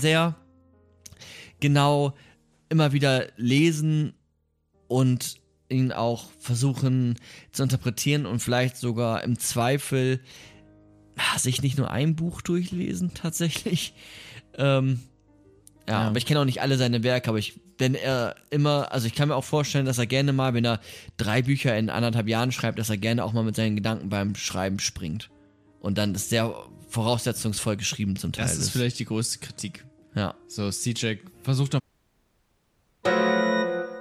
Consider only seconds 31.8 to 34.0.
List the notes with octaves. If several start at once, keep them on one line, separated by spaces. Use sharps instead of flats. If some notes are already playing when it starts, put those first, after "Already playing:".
F3 F#3 A3 B4 A#6